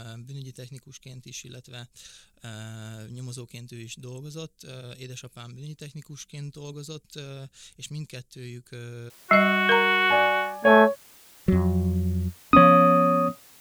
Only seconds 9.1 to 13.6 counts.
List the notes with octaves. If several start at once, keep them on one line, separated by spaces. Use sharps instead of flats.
G3 F#4 D#5
A#4 A#5
D5 G#5
A3 C#5 G#5
F2 F#3
F3 B3 C#4 C#5 D#6